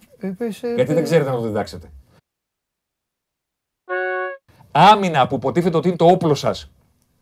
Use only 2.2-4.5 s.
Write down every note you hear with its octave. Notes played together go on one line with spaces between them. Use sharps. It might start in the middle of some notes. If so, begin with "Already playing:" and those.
F#4 C#5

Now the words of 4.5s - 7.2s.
Άμυνα που υποτίθεται ότι είναι το όπλο σας.